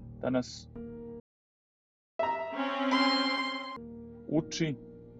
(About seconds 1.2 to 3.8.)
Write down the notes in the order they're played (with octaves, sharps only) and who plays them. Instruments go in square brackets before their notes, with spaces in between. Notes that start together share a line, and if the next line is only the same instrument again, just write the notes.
[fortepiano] E5 A#5
[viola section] C4 C#4
[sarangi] C6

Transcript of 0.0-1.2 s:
da nas